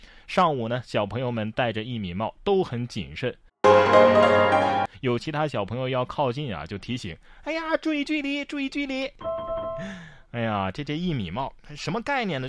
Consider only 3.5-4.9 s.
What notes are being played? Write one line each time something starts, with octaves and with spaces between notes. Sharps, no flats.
G2 G#4 C5
A#3
C5 D#5
G2
D#5
C#5 F5
G2
C#4 G5
G#5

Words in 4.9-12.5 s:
有其他小朋友要靠近啊，就提醒：“哎呀，注意距离，注意距离。”哎呀，这这一米帽什么概念呢？